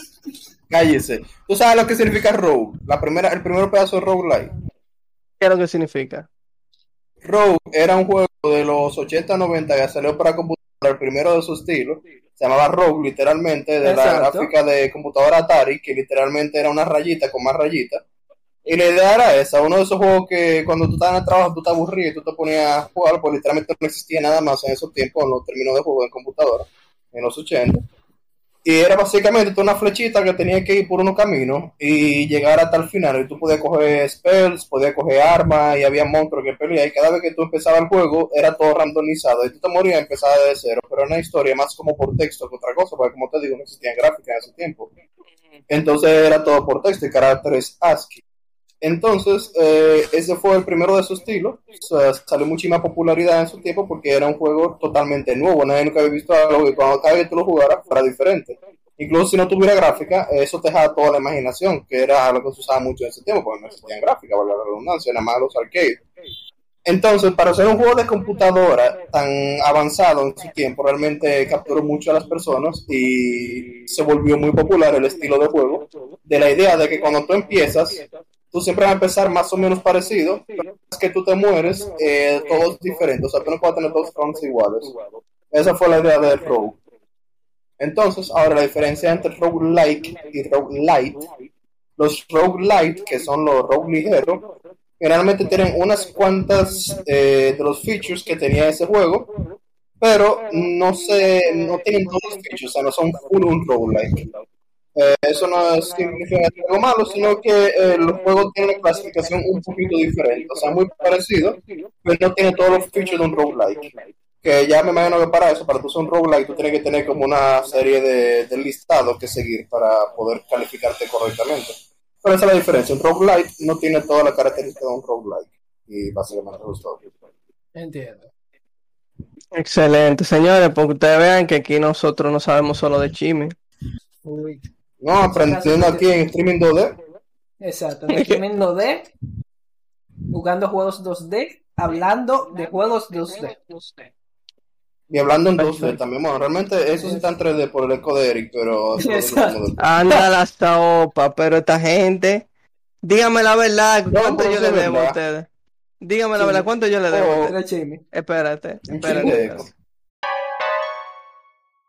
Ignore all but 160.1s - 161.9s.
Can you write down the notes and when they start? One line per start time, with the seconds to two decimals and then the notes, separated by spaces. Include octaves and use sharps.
160.23 C#5 D5 G5 G#5 B5
160.60 C5 C#5 D#5 F#5 A5 B5
160.82 C#6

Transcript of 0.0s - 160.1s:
Cállese. ¿Tú sabes lo que significa rogue? La primera, el primer pedazo de roguelite. ¿Qué es lo que significa? Rogue era un juego de los 80-90 que salió para computadora, el primero de su estilo. Se llamaba Rogue, literalmente, de la gráfica de computadora Atari, que literalmente era una rayita con más rayitas. Y la idea era esa, uno de esos juegos que cuando tú estabas en el trabajo, tú te aburrías y tú te ponías a jugar, pues literalmente no existía nada más en esos tiempos, en los términos de juego de computadora, en los 80. Y era básicamente una flechita que tenía que ir por unos caminos y llegar hasta el final. Y tú podías coger spells, podías coger armas y había monstruos que peleaban. Y cada vez que tú empezabas el juego era todo randomizado. Y tú te morías y empezabas de cero. Pero era una historia más como por texto que otra cosa, porque como te digo, no existían gráficas en ese tiempo. Entonces era todo por texto y caracteres ASCII. Entonces, eh, ese fue el primero de su estilo. O sea, salió muchísima popularidad en su tiempo porque era un juego totalmente nuevo. Nadie nunca había visto algo y cuando cada vez que tú lo jugaras fuera diferente. Incluso si no tuviera gráfica, eso te dejaba toda la imaginación, que era algo que se usaba mucho en ese tiempo, porque no existían gráfica, valga la redundancia, nada más los arcades. Entonces, para hacer un juego de computadora tan avanzado en su tiempo, realmente capturó mucho a las personas y se volvió muy popular el estilo de juego, de la idea de que cuando tú empiezas, tú siempre vas a empezar más o menos parecido, pero es que tú te mueres, eh, todo es diferente, o sea, tú no puedes tener dos fronts iguales. Esa fue la idea del Rogue. Entonces, ahora la diferencia entre roguelike y roguelite, los roguelite, que son los rogue ligeros, generalmente tienen unas cuantas eh, de los features que tenía ese juego, pero no se, no tienen todos los features, o sea, no son full un roguelike. Eh, eso no es significa algo malo, sino que eh, los juegos tienen una clasificación un poquito diferente, o sea, muy parecido, pero no tiene todos los features de un roguelike. Que ya me imagino que para eso, para tú ser un roguelike, tú tienes que tener como una serie de, de listados que seguir para poder calificarte correctamente. Pero esa es la diferencia. Un roguelike no tiene toda la característica de un roguelike. Y básicamente eso es todo. Entiendo. Excelente, señores, porque ustedes vean que aquí nosotros no sabemos solo de chisme. Uy. No, aprendiendo aquí en streaming 2D. Exacto. En streaming 2D, jugando juegos 2D, hablando de juegos 2D. Y hablando en 2D Perfecto. también. Bueno, realmente eso sí está en 3D por el eco de Eric, pero. Anda la opa, pero esta gente, dígame la verdad, No, ¿cuánto yo le debo a ustedes? Dígame la verdad, ¿cuánto yo le debo? a Oh. ustedes? Espérate, espérate,